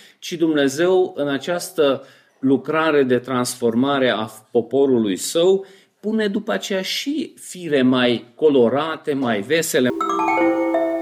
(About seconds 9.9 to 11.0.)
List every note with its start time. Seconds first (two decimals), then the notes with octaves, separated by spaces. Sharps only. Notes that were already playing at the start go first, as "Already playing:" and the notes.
Already playing: E4 G4
10.01 E6
10.09 D6
10.19 A5
10.28 G5
10.37 E4 C5
10.74 E5